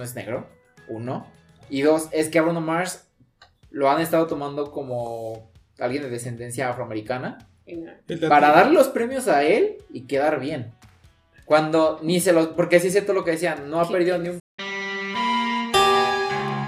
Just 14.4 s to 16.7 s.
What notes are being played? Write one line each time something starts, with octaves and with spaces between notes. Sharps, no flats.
G3
A#3 B5
B3 G4 D#5 G#5
C#2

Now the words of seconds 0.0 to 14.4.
es negro. Uno. Y dos, es que a Bruno Mars lo han estado tomando como alguien de descendencia afroamericana. No. Para darle los premios a él y quedar bien. Cuando ni se los. Porque sí es cierto lo que decían, no ha perdido ni un